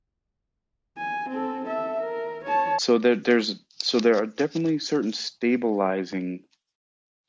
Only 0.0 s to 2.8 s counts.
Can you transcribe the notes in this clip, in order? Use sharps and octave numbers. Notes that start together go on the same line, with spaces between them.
G#5
C4 A4
A4 E5
A#4
C#5 A5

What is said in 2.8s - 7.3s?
so there, there's, so there are definitely certain stabilizing